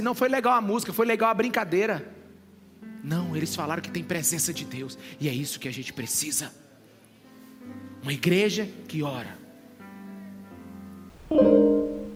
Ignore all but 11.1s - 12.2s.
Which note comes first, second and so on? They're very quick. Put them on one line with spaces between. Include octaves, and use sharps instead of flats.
D#4 D4 C5 G#3 A#4